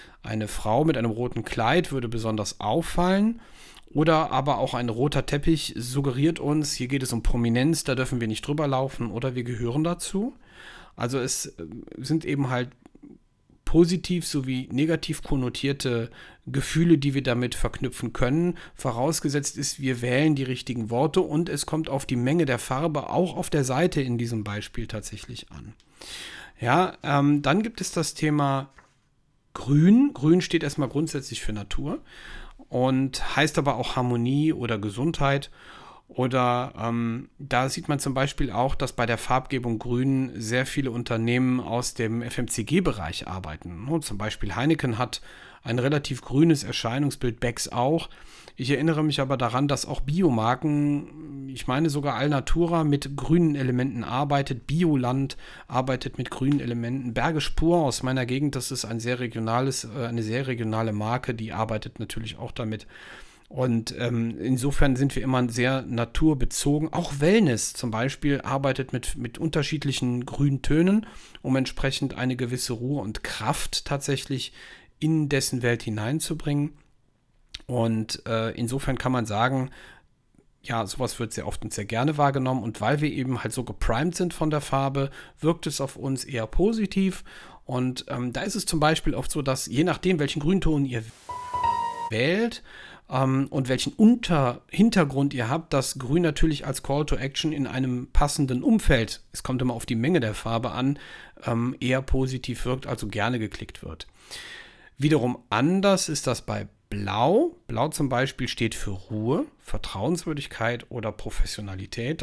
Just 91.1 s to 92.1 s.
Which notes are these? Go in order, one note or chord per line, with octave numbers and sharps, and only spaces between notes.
B5
B5
A#5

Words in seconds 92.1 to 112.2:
wählt ähm, und welchen Unter Hintergrund ihr habt, dass Grün natürlich als Call to Action in einem passenden Umfeld, es kommt immer auf die Menge der Farbe an, ähm, eher positiv wirkt, also gerne geklickt wird. Wiederum anders ist das bei Blau. Blau zum Beispiel steht für Ruhe, Vertrauenswürdigkeit oder Professionalität.